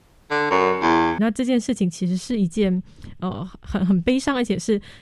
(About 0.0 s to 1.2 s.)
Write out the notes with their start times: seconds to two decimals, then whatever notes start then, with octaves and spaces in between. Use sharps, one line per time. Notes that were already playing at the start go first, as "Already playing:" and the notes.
0.31 D3
0.51 F#2
0.82 E2